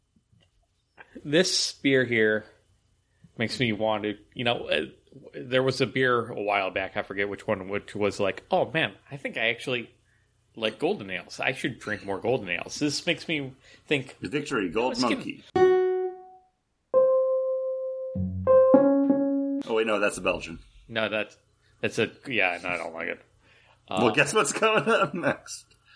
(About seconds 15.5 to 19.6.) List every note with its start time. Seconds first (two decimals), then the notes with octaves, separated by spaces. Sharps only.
15.56 F#4
16.94 C5
18.15 F#2
18.47 C5
18.74 C#4
19.09 C#4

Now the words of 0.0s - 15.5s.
this beer here makes me want to you know uh, there was a beer a while back i forget which one which was like oh man i think i actually like golden ales i should drink more golden ales this makes me think Victory, Gold Let's get- Monkey.